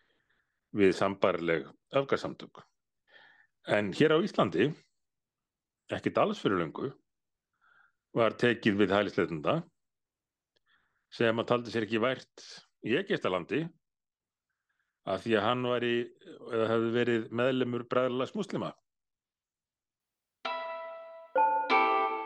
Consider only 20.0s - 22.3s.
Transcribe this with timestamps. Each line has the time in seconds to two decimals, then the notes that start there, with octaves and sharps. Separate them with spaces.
20.45 E5 B5
21.36 C5 A5
21.70 E4 G4 A4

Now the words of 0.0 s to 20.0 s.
við sambarleg öfgarsamtök en hér á Íslandi ekkit alls fyrir löngu var tekið við hælisleitunda sem að taldi sér ekki vært í Egeistalandi að því að hann var í eða hefði verið meðlemur bræðalags muslima